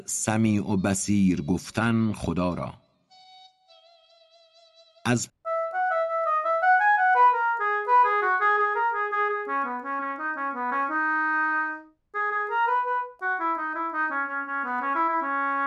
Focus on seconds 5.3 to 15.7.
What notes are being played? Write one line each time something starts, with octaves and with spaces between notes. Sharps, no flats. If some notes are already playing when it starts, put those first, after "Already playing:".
E5
F#5
E5
E5
D#5
E5
F#5
G#5
F#5
B4
A#4
G#4
B4
G#4
F#4
G#4
G#4
A#4
G#4
G#4
G#4
C#4
B3
C#4
C#4
D#4
C#4
B3
C#4
D#4
G#4
G#4
A#4
B4
B4
F#4
E4
D#4
E4
D#4
C#4
C#4
C#4
B3
C#4
E4
E4
C#4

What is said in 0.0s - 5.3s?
سمیع و بصیر گفتن خدا را. از